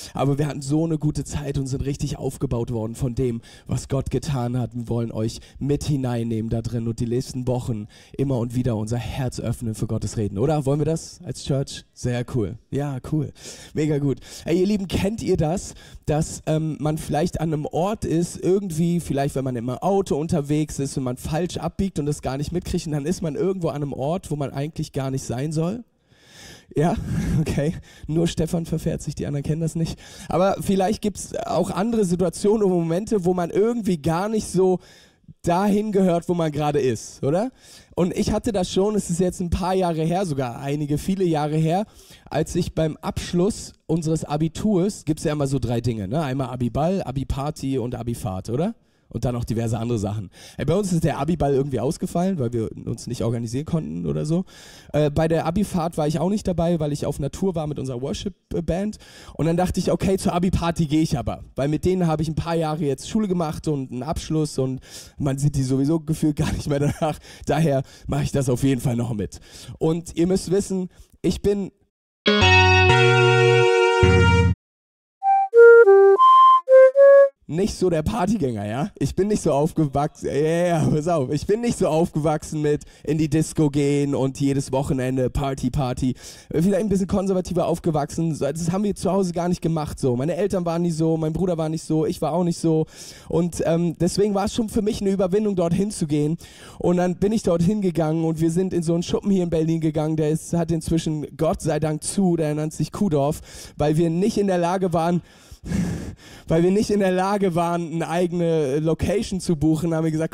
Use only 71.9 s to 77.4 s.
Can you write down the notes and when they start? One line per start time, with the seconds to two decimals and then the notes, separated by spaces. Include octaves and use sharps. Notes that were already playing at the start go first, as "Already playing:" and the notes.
72.27 G#3 C#5
72.41 F#2 F#4 A#5
72.89 B2 A#4
74.02 F2 G#2 B2
75.23 G5
75.54 A#4
75.85 G4
76.18 C6
76.69 C5
76.96 C#5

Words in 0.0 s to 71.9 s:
Aber wir hatten so eine gute Zeit und sind richtig aufgebaut worden von dem, was Gott getan hat. Wir wollen euch mit hineinnehmen da drin und die nächsten Wochen immer und wieder unser Herz öffnen für Gottes Reden. Oder wollen wir das als Church? Sehr cool. Ja, cool. Mega gut. Hey, ihr Lieben, kennt ihr das, dass ähm, man vielleicht an einem Ort ist, irgendwie vielleicht vielleicht, wenn man im Auto unterwegs ist und man falsch abbiegt und das gar nicht mitkriegt, und dann ist man irgendwo an einem Ort, wo man eigentlich gar nicht sein soll. Ja, okay. Nur Stefan verfährt sich, die anderen kennen das nicht. Aber vielleicht gibt es auch andere Situationen und Momente, wo man irgendwie gar nicht so dahin gehört, wo man gerade ist, oder? Und ich hatte das schon, es ist jetzt ein paar Jahre her, sogar einige, viele Jahre her, als ich beim Abschluss unseres Abiturs, gibt es ja immer so drei Dinge, ne? Einmal Abiball, Abi-Party und Abifahrt, oder? Und dann noch diverse andere Sachen. Äh, bei uns ist der Abiball irgendwie ausgefallen, weil wir uns nicht organisieren konnten oder so. Äh, bei der Abifahrt war ich auch nicht dabei, weil ich auf Natur war mit unserer Worship-Band. Und dann dachte ich, okay, zur Abi-Party gehe ich aber, weil mit denen habe ich ein paar Jahre jetzt Schule gemacht und einen Abschluss und man sieht die sowieso gefühlt gar nicht mehr danach. Daher mache ich das auf jeden Fall noch mit. Und ihr müsst wissen, ich bin